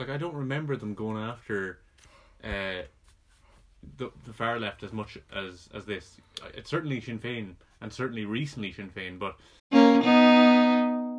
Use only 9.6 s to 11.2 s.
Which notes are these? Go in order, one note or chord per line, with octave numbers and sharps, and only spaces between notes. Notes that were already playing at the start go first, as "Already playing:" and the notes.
A#3 C#4
B3 D#4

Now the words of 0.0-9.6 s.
Like I don't remember them going after uh, the the far left as much as as this. It's certainly Sinn Féin, and certainly recently Sinn Féin. But